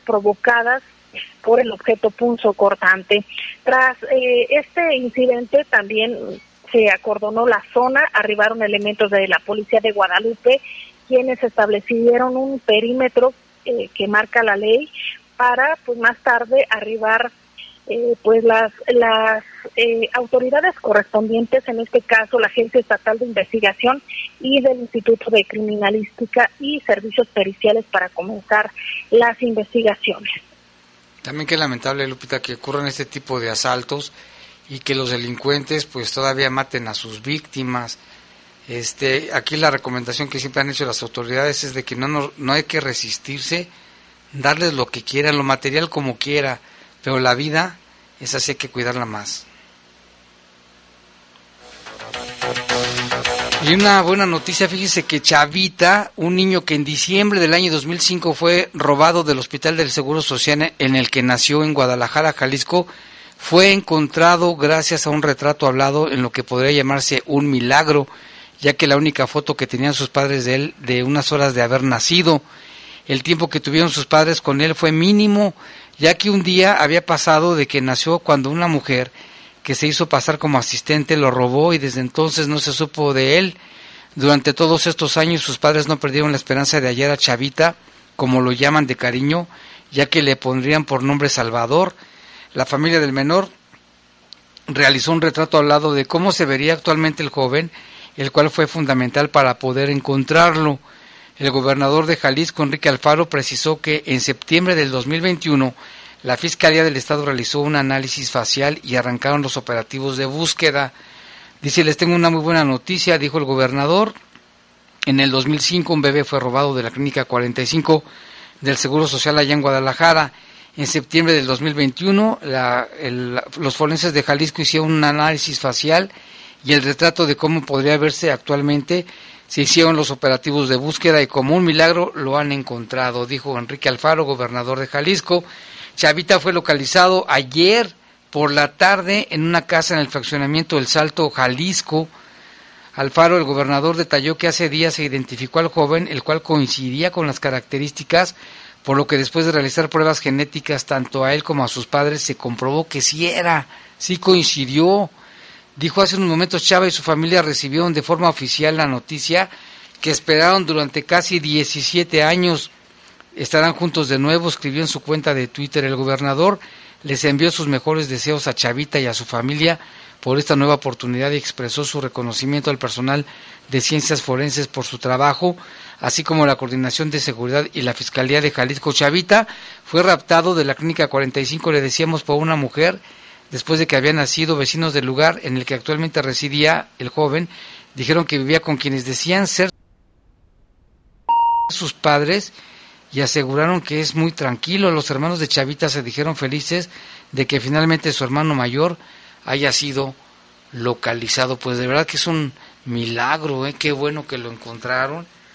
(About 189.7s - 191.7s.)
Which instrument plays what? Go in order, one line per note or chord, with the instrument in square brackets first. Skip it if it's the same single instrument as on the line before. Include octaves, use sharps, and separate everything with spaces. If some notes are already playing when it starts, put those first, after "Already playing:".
[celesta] A#5